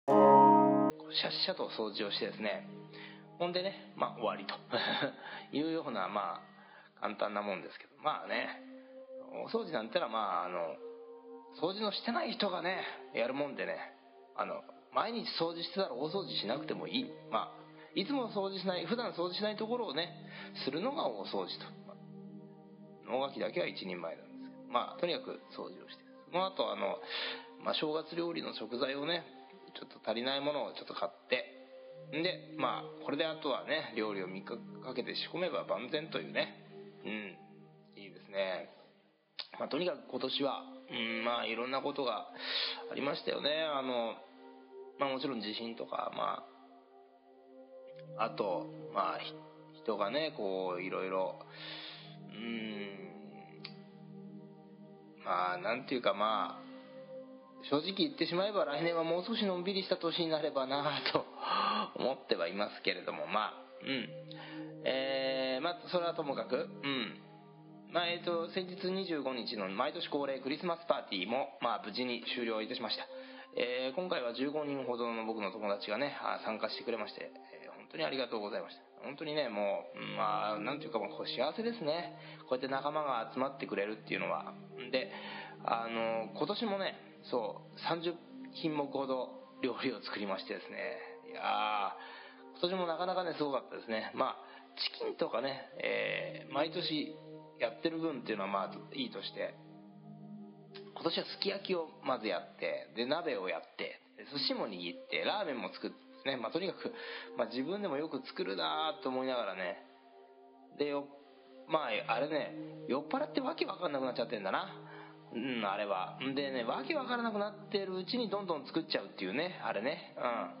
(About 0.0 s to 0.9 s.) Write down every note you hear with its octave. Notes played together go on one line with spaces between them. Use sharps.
C#3 G#3 D#4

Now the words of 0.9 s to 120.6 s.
シャッシャと掃除をしてですねほんでねまあ終わりというようなまあ簡単なもんですけどまあねお掃除なんてのはまああの掃除のしてない人がねやるもんでねあの毎日掃除してたら大掃除しなくてもいい。まあいつも掃除しない普段掃除しないところをねするのが大掃除と、まあ能書きだけは一人前なんですけどまあとにかく掃除をして。その後あの、まあ、正月料理の食材をねちょっと足りないものをちょっと買って。んでまあこれであとはね料理を3日かけて仕込めば万全というね。うん。いいですね。まあとにかく今年はうんまあいろんなことがありましたよね。あのまあもちろん地震とかまああとまあ人がねこういろいろうんまあなんていうかまあ正直言ってしまえば来年はもう少しのんびりした年になればなと思ってはいますけれどもまあうん。えー、まあそれはともかくうん。まあえー、と先日25日の毎年恒例クリスマスパーティーも、まあ、無事に終了いたしました、えー今回は15人ほどの僕の友達がね参加してくれまして、えー本当にありがとうございました。本当にねもううんまあなんていうかもう幸せですね。こうやって仲間が集まってくれるっていうのはで あの今年もねそう30 品目ほど料理を作りましてですね。いや今年もなかなかねすごかったですね。まあチキンとかね、えー毎年やってる分っていうのはまあいいとして。今年はすき焼きをまずやってで鍋をやって寿司も握ってラーメンも作ってね、まあ、とにかく、まあ、自分でもよく作るなと思いながらね。でよまああれね酔っ払ってわけわかんなくなっちゃってんだな。うんあれは。でねわけわからなくなってるうちにどんどん作っちゃうっていうねあれね。